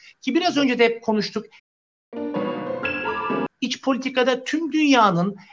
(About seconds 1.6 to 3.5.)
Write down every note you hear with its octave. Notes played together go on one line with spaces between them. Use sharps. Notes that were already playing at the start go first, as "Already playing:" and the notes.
A#3 D4
G1 B2 D#4 B4 C#5
C5
D3 F6 G#6 E7
A4 A#5 B5 D6
D#3 F3 G3 A3 C#4 G#4